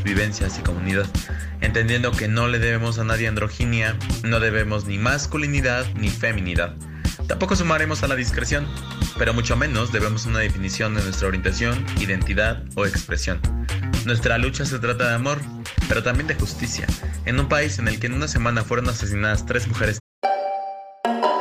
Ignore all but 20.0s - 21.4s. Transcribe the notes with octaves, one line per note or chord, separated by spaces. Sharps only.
D5 G5
A#3
D3 D#4 B5